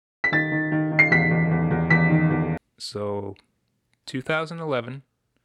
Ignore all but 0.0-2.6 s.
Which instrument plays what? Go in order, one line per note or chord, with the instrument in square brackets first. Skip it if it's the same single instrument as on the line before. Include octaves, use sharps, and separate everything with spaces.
[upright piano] B6
D#3 A6
D#3
D#3
D#3
C7
E2 B6
E2
E2
E2
E2 B6
D#3
E2